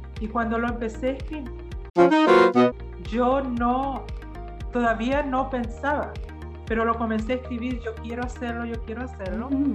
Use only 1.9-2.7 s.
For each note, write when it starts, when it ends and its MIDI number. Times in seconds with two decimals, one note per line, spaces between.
1.98 2.06 53
1.98 2.06 61
2.11 2.26 63
2.27 2.46 54
2.27 2.46 58
2.27 2.46 65
2.27 2.46 66
2.27 2.46 71
2.27 2.46 72
2.56 2.65 47
2.56 2.65 59
2.56 2.65 75